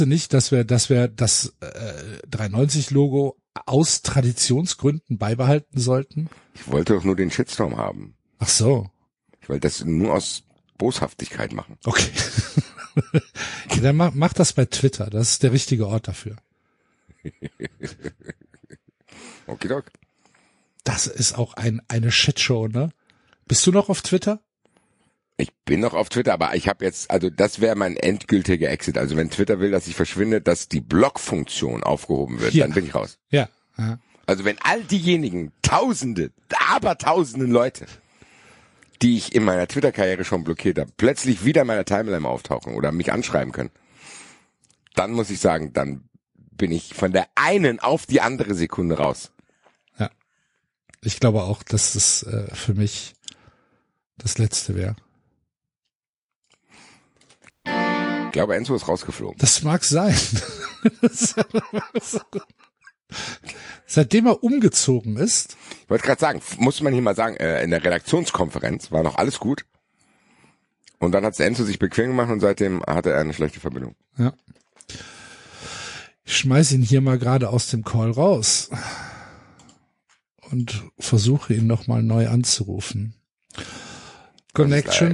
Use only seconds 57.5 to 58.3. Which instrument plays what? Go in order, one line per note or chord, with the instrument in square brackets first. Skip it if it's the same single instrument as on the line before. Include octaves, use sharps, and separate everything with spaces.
[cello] F3 A#3 [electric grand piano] F#3 C4 A6 [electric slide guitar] D4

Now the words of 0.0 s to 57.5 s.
du nicht, dass wir, dass wir das äh, 390-Logo aus Traditionsgründen beibehalten sollten? Ich wollte doch nur den Shitstorm haben. Ach so, Ich wollte das nur aus Boshaftigkeit machen. okay. okay dann mach, mach das bei Twitter, das ist der richtige Ort dafür. Okay, Doc. Das ist auch ein, eine Shitshow, ne? Bist du noch auf Twitter? Ich bin noch auf Twitter, aber ich habe jetzt, also das wäre mein endgültiger Exit. Also wenn Twitter will, dass ich verschwinde, dass die Blockfunktion aufgehoben wird, Hier. dann bin ich raus. Ja. ja. Also wenn all diejenigen, tausende, abertausenden Leute, die ich in meiner Twitter-Karriere schon blockiert habe, plötzlich wieder in meiner Timeline auftauchen oder mich anschreiben können, dann muss ich sagen, dann bin ich von der einen auf die andere Sekunde raus. Ich glaube auch, dass das äh, für mich das letzte wäre. Ich